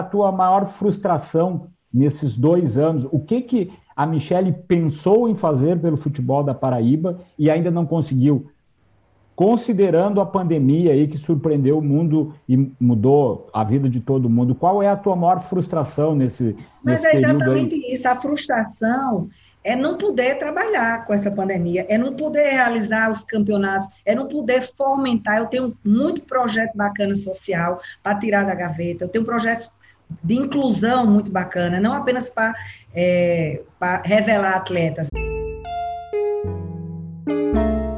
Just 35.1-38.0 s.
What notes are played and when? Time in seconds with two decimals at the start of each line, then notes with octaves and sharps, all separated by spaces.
35.12 A1 D#2 A4 E7
35.65 F5
36.13 G#4
36.44 F#2 E3
37.27 D4 G#4 D5
37.53 C2 A3 F4 E5 A#5